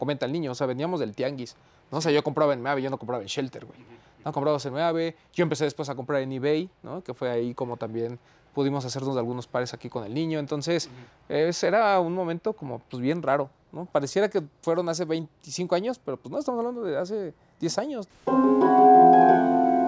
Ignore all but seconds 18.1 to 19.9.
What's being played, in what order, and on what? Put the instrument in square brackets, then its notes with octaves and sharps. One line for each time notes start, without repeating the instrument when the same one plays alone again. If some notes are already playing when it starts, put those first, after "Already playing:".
[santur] C4 C#4 C5
G#3
E4 F#4 F#5
G#3
F3
F3 G#5
G5
A3 F#4 F#5
F3
E4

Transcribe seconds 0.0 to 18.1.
comenta el niño, o sea, veníamos del tianguis, ¿no? O sea, yo compraba en Meave, yo no compraba en Shelter, güey. No compraba en Meave, yo empecé después a comprar en eBay, ¿no? Que fue ahí como también pudimos hacernos de algunos pares aquí con el niño. Entonces, ese era un momento como pues bien raro, ¿no? Pareciera que fueron hace 25 años, pero pues no, estamos hablando de hace 10 años